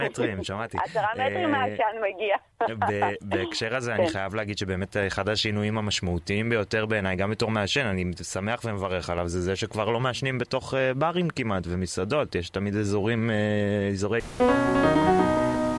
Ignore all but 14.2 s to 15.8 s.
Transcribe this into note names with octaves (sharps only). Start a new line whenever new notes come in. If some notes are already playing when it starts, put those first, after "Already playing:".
B3
B2 C#4
F#3
C#4
D#3 D#4
D#4
F#2
F#4
B2 D#4
B2
B2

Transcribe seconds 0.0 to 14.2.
מטרים, שמעתי. עשרה מטרים אה, מעשן מגיע. בהקשר הזה אני כן. חייב להגיד שבאמת אחד השינויים המשמעותיים ביותר בעיניי, גם בתור מעשן, אני שמח ומברך עליו, זה זה שכבר לא מעשנים בתוך אה, ברים כמעט ומסעדות, יש תמיד אזורים, אה, אזורי